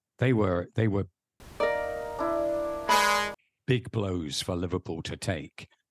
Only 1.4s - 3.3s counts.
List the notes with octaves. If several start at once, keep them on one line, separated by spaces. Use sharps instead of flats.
A#3 D#4 A#4 D5
D4 E4
G#3 B4 D5 B5